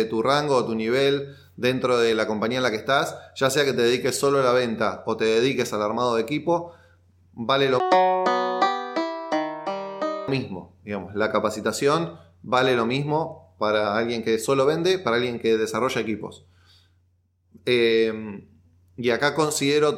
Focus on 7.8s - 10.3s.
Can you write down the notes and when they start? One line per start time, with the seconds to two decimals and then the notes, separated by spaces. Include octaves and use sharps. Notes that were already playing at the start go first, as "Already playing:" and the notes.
Already playing: F#4
7.92 F#3
8.26 B3
8.62 G4
8.96 E4
9.32 D#3
9.67 G3
10.02 D#4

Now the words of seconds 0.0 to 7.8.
tu rango o tu nivel dentro de la compañía en la que estás, ya sea que te dediques solo a la venta o te dediques al armado de equipo, vale lo